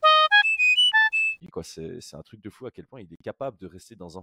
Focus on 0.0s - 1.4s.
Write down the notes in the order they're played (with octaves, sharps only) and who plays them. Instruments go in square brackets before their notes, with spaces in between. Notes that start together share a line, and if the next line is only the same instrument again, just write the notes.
[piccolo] D#5
G#5
E7
D#7
F#7
A5
E7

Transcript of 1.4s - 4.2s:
nuit, quoi. C'est, un truc de fou à quel point il est capable de rester dans un